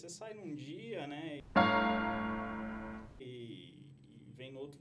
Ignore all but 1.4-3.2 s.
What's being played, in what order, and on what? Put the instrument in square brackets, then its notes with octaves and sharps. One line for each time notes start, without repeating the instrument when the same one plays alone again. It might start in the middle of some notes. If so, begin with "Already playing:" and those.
[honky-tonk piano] G1 A2 C#5 F5 A#5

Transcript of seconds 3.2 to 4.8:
E, e vem no outro.